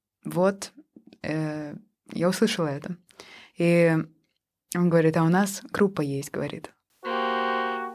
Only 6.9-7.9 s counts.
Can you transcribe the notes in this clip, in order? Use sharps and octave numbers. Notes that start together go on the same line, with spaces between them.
A#3 F#4 G4 C5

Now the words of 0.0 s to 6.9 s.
вот, я услышала это. И он говорит, а у нас группа есть, говорит